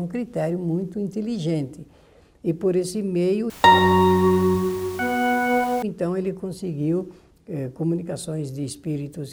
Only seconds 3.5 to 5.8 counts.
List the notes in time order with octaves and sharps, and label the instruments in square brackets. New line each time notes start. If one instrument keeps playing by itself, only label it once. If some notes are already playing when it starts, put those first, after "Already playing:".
[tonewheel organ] F#2 [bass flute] F#4 [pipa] A#5
[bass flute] B3 [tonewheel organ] F#5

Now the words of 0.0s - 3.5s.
um critério muito inteligente. E por esse meio,